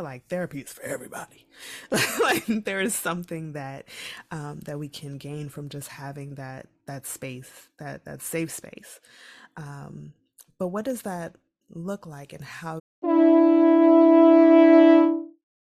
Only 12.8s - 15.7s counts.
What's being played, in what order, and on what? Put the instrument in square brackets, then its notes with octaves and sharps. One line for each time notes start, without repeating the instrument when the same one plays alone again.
[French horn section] D4 E4